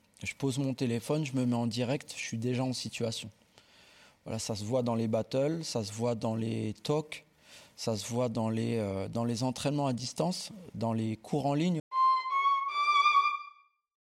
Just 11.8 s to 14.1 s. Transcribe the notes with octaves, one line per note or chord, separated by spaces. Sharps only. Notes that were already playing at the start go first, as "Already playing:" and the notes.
C6
C#6
D6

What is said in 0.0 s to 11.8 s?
Je pose mon téléphone, je me mets en direct, je suis déjà en situation. Voilà, ça se voit dans les battles, ça se voit dans les talks, ça se voit dans les, dans les entraînements à distance, dans les cours en ligne